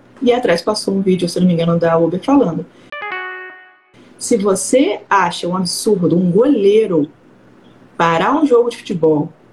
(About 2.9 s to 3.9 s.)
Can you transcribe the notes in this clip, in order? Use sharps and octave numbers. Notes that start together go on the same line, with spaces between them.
D5
G#4
F#4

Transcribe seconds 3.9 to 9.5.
Se você acha um absurdo um goleiro parar um jogo de futebol